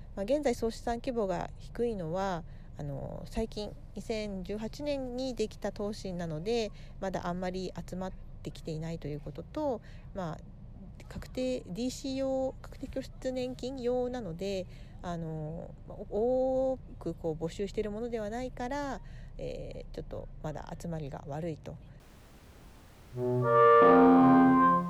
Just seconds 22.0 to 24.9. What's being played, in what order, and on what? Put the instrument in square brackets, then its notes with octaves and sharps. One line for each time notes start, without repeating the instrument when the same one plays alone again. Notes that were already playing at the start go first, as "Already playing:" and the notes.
[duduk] B2
[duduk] A#4 [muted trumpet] D5
[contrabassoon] F2
[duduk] C#3 [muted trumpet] C5
[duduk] F3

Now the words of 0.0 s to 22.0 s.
まあ、現在総資産規模が低いのは あの最近2018年にできた投資なのでまだあんまり集まってきていないということと、まあ、確定 DC 用確定拠出年金用なので あの多くこう募集しているものではないから、えー、ちょっとまだ集まりが悪いと。